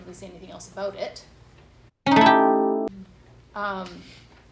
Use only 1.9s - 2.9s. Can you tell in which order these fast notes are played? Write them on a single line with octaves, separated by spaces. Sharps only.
C#4 D#4 A3 E4 G4